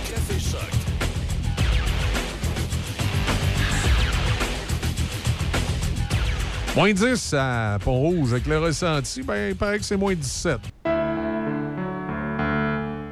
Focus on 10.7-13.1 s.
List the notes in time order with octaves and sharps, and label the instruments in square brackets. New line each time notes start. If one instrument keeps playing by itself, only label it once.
[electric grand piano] D2 E4 E5
D2
D3
F#3
D2
D2